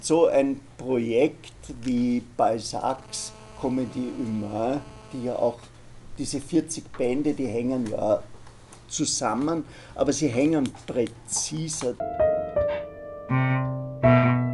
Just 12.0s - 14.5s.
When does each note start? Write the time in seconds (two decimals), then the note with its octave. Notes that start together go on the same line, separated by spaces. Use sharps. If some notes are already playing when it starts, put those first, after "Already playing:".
Already playing: E5 F5
12.20 D#5
12.56 D5
13.30 C3
14.03 B2 E5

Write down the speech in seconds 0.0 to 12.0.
so ein Projekt wie Balzacs Comédie Humain, die ja auch diese 40 Bände, die hängen ja zusammen, aber sie hängen präziser